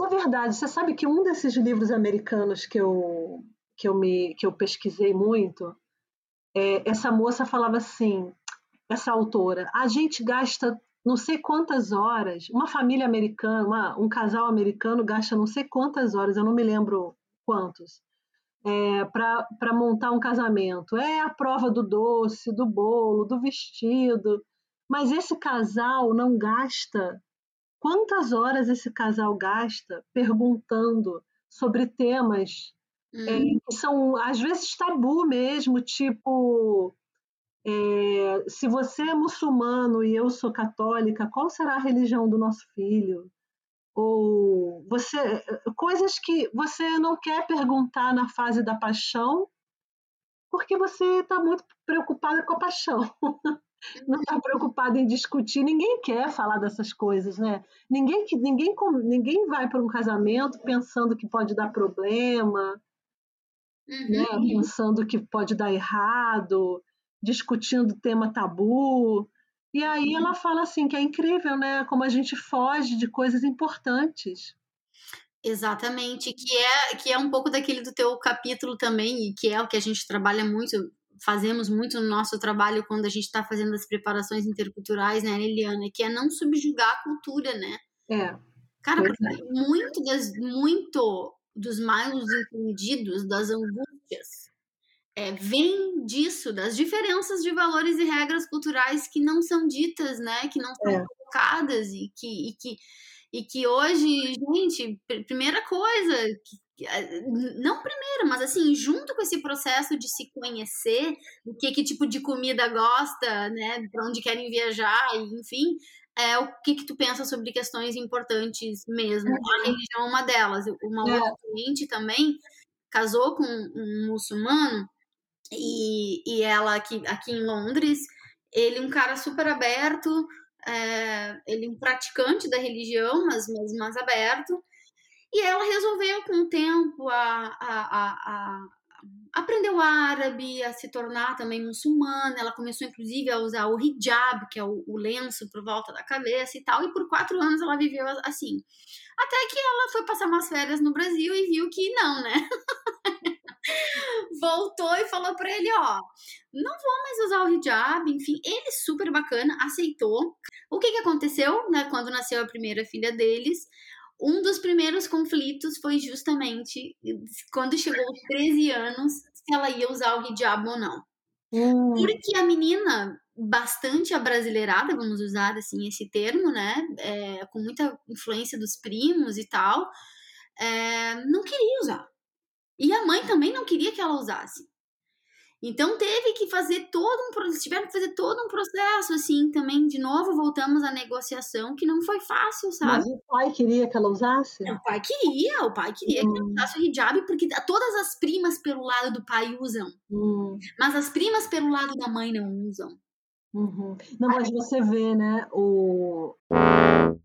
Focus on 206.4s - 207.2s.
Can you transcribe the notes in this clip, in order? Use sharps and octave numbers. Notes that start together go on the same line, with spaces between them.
A1 E2